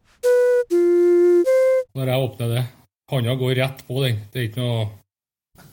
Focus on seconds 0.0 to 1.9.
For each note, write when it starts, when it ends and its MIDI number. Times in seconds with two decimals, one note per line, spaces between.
0.24 0.61 71
0.71 1.43 65
1.45 1.79 72